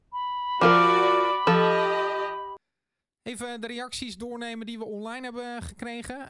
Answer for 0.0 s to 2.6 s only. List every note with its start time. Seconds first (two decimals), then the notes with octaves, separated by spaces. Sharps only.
0.13 B5
0.61 F3 F4 F#4 A#4 D5 D6
1.47 F3 G4 A4 D#5